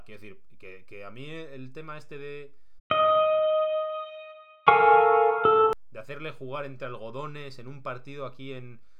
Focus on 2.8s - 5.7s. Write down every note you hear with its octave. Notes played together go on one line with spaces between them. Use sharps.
D#5
A4 A#4 F5 G#5 C#6
A4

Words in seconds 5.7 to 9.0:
hacerle jugar entre algodones en un partido aquí en,